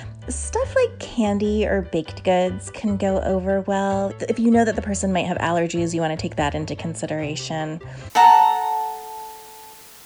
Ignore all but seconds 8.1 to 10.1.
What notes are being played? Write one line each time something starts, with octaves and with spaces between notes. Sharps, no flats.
A4 F#5 A5 A#5